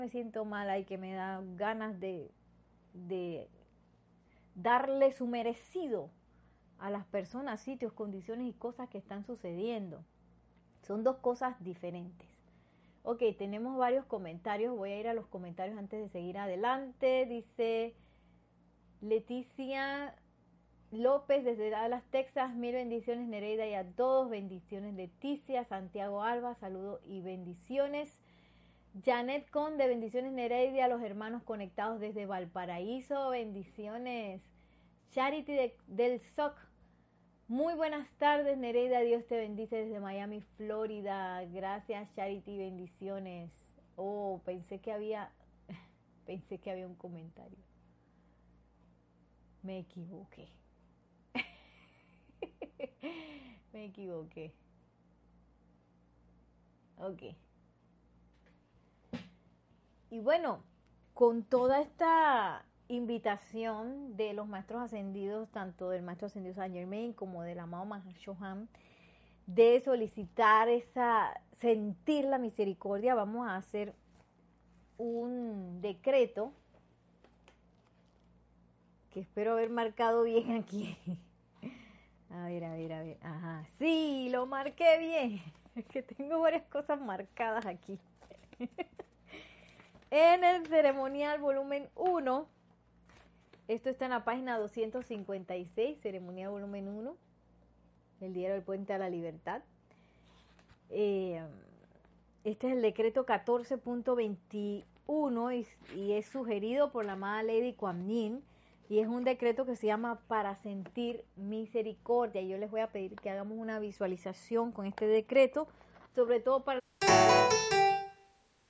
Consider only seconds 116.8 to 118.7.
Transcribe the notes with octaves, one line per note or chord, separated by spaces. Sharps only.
G4
A2 F#3 A4
B4
A4
G4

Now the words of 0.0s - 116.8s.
me siento mal, ay, que me da ganas de, de darle su merecido a las personas, sitios, condiciones y cosas que están sucediendo. Son dos cosas diferentes. Ok, tenemos varios comentarios. Voy a ir a los comentarios antes de seguir adelante. Dice Leticia López desde Dallas, Texas. Mil bendiciones, Nereida, y a todos. Bendiciones, Leticia. Santiago Alba, saludo y bendiciones. Janet Conde, bendiciones, Nereida. Los hermanos conectados desde Valparaíso. Bendiciones. Charity del SOC. Muy buenas tardes, Nereida. Dios te bendice desde Miami, Florida. Gracias, Charity. Bendiciones. Oh, pensé que había, pensé que había un comentario. Me equivoqué. Me equivoqué. Ok. Y bueno, con toda esta invitación de los maestros ascendidos, tanto del maestro ascendido Saint Germain como del amado Mahashohan, de solicitar esa, sentir la misericordia, vamos a hacer un decreto que espero haber marcado bien aquí. A ver, a ver, a ver. Ajá, sí, lo marqué bien. Es que tengo varias cosas marcadas aquí. En el ceremonial volumen 1 esto está en la página 256, ceremonia volumen 1, el diario del Puente a la Libertad. Eh, este es el decreto 14.21 y, es sugerido por la amada Lady Kuan y es un decreto que se llama para sentir misericordia. Yo les voy a pedir que hagamos una visualización con este decreto, sobre todo para